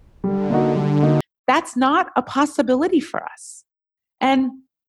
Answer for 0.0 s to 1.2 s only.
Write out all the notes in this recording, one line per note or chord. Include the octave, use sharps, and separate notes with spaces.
D3 G3
A#3 D#4 F#4
G3
A#3 D#4 F#4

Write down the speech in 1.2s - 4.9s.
that's not a possibility for us. And